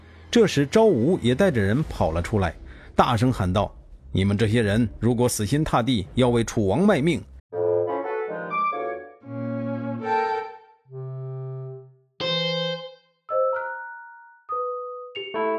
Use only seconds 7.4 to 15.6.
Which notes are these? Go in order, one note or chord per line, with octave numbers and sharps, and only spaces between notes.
F2 A2
A2 F3 C#4 F4 C5 B5
F#4 A4 B4
G2 A#2 D#3 F3 G#3
D6
E2 D3 F4 F#4 C#5
A#2 C#4
A4 A#4 G5 A5
C3
E3 C5
C5 D#5 E6
A#5 F6 F#6
B4 D#6
G4 C#7 F7
A3 E4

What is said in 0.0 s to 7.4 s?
这时，昭武也带着人跑了出来，大声喊道：“你们这些人，如果死心塌地要为楚王卖命，